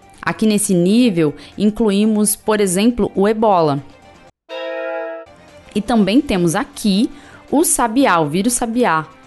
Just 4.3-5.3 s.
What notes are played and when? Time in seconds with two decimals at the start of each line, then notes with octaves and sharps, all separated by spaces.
4.50 E4 A#4 C5 G#5